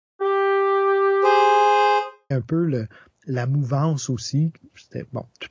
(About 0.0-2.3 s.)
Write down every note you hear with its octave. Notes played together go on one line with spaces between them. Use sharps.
G4
G#4 C5